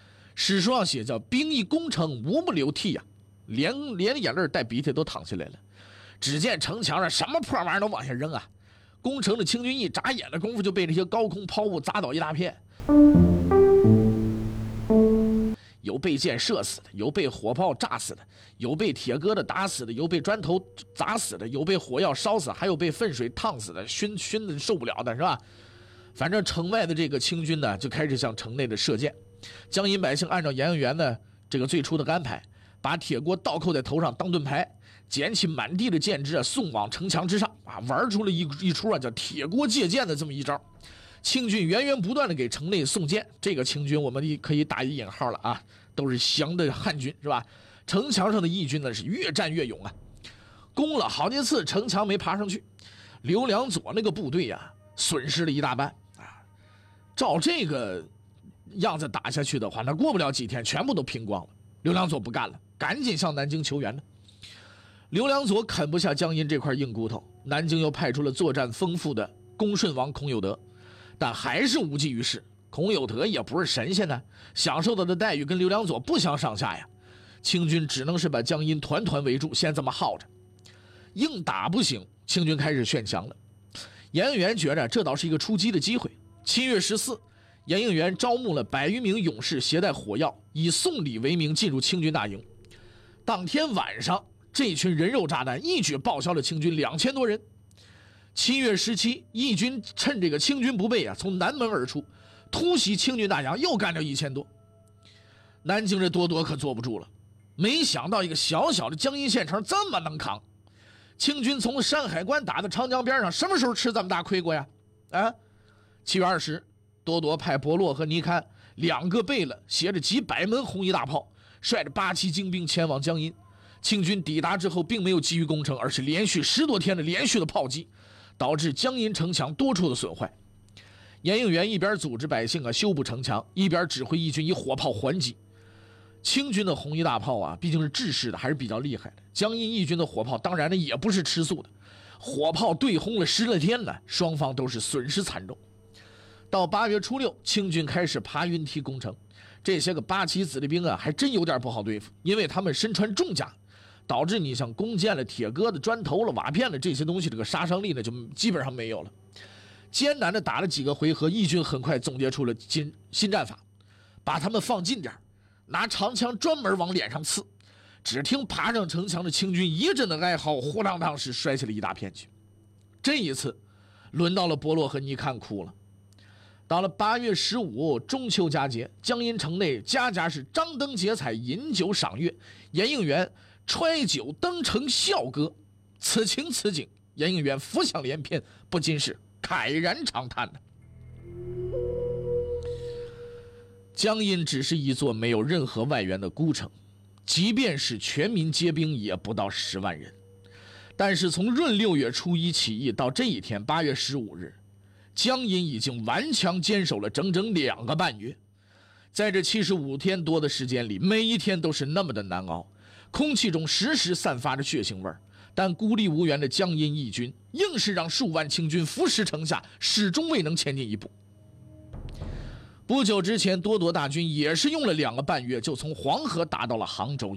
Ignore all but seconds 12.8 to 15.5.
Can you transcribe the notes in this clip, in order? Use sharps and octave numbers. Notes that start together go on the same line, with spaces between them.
D4
F2
G4
A2
A3